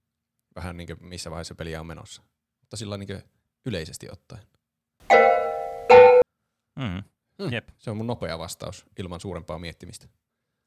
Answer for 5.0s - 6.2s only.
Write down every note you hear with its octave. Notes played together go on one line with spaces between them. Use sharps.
A#4 C5 D#5 F5 G5
A#4 B4 F#5 G5 A5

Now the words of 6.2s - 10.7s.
Mm. Mm. Jep, Se on mun nopea vastaus ilman suurempaa miettimistä.